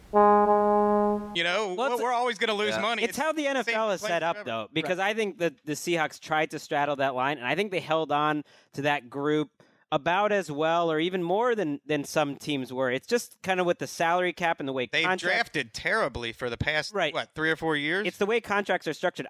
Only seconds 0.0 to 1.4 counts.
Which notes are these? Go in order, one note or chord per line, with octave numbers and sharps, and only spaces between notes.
G#3
G#3